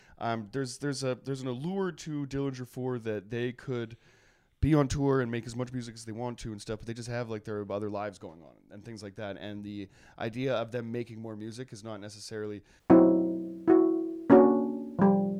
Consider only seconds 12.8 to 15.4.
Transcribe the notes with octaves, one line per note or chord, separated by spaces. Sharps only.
F#3 C4 D#4 E4 F#4
E4 F#4
A#3 C#4 D4 F#4
F3 G3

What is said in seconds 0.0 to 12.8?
um, there's there's a there's an allure to Dillinger Four that they could be on tour and make as much music as they want to and stuff, but they just have like their other lives going on and things like that. And the idea of them making more music is not necessarily